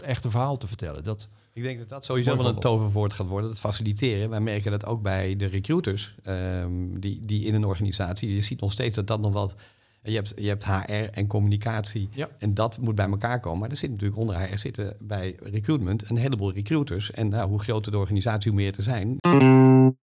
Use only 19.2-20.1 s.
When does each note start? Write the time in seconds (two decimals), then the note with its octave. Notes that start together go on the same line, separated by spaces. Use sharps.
19.25 F3
19.33 C#3
19.41 C3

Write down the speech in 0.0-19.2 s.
echte verhaal te vertellen. Dat, Ik denk dat dat sowieso wel een toverwoord gaat worden, dat faciliteren. Wij merken dat ook bij de recruiters ehm, die, die in een organisatie. Je ziet nog steeds dat dat nog wat... Je hebt, je hebt HR en communicatie Ja. en dat moet bij elkaar komen. Maar er zit natuurlijk onder HR zitten bij recruitment een heleboel recruiters. En nou, hoe groter de organisatie, hoe meer er zijn.